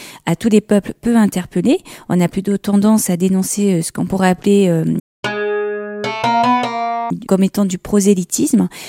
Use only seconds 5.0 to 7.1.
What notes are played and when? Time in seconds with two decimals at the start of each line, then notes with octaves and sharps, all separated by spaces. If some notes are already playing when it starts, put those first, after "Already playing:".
5.24 G#3
6.04 A3
6.24 A#3
6.43 B3
6.63 A#3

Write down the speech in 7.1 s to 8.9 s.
comme étant du prosélytisme.